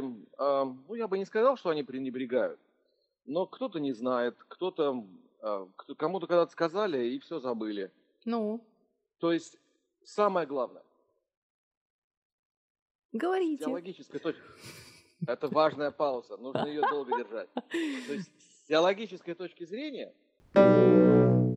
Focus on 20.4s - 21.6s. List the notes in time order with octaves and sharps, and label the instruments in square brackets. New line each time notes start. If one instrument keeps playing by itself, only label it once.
[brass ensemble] B1 [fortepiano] G3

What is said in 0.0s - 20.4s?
э, ну, я бы не сказал, что они пренебрегают, но кто-то не знает, кто-то, э, кому-то когда-то сказали и все забыли. Ну? То есть самое главное. Говорите. Теологическая точка. Это важная пауза, нужно ее долго держать. То есть с теологической точки зрения,